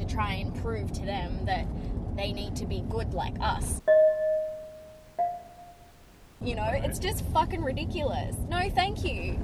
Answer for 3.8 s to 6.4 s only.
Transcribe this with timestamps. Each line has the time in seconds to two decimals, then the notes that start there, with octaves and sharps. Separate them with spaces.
3.88 D#5
5.19 F5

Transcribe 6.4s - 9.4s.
You know, it's just fucking ridiculous. No, thank you.